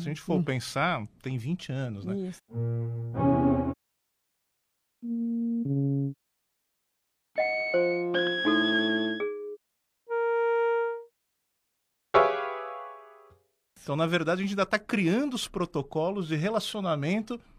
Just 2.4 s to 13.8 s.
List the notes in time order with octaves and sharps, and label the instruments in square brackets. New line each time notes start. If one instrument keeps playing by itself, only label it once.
[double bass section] A#2
E2 C3 C4 C#4
[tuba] A#3
C#3
[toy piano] D#5 F#5 [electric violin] C#7
[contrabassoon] F3 [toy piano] C5
[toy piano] C5 [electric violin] G#6
[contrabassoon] A2 [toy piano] D#4 F#4 A4
[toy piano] G#4
[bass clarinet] A#4
[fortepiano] G4 G#4 B4 C#5 E5 F5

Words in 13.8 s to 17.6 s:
Então, na verdade, a gente ainda está criando os protocolos de relacionamento